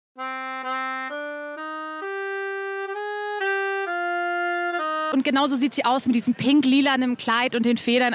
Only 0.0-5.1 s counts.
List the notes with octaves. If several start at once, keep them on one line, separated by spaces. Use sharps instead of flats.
C4
C4
D4
D#4
G4
G4
G#4
G4
F4
F4
D#4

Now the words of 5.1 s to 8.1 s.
Und genauso sieht sie aus mit diesem pink-lilanen Kleid und den Federn.